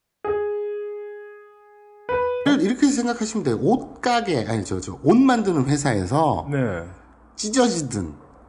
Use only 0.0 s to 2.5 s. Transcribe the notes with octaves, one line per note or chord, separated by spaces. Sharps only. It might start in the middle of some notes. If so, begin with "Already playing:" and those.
G#4
B4